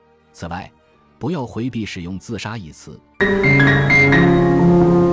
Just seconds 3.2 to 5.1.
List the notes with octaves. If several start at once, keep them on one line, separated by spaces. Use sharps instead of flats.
G3 A#6
C#3 C7
G#6
C#4 A#6
C#3 C7
F3 A#6
C#4
F3
F3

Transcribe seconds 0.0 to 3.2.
此外，不要回避使用“自杀”一词，